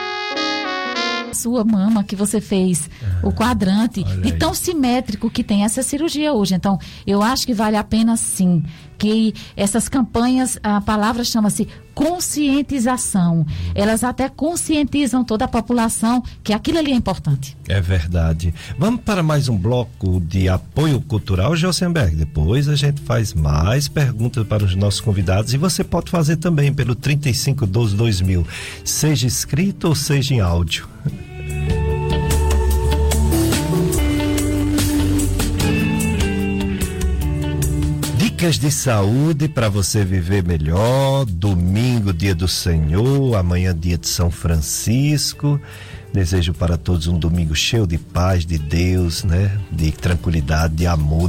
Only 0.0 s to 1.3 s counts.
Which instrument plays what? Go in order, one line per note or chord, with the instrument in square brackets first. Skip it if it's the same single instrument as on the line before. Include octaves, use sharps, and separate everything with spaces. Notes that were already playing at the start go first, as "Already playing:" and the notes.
Already playing: [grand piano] F#4 [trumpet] G#4
[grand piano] C#4
[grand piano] D#4 [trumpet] G#4
[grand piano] C#4 [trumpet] F#4
[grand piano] B3
[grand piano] A#3 [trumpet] F4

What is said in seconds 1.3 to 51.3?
sua mama que você fez, o quadrante, e tão simétrico que tem essa cirurgia hoje. Então, eu acho que vale a pena sim que essas campanhas, a palavra chama-se conscientização. Elas até conscientizam toda a população que aquilo ali é importante. É verdade. Vamos para mais um bloco de apoio cultural, Josenberg. Depois a gente faz mais perguntas para os nossos convidados e você pode fazer também pelo 3512 2000, seja escrito ou seja em áudio. Dicas de saúde para você viver melhor. Domingo, dia do Senhor, amanhã, dia de São Francisco. Desejo para todos um domingo cheio de paz, de Deus, né? De tranquilidade, de amor